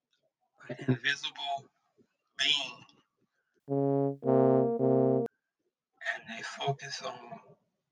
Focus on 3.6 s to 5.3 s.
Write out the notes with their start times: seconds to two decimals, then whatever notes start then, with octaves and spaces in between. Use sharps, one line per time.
3.70 C#3
4.24 C3 A#3
4.80 C3 A#3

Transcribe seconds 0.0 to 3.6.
an invisible beam,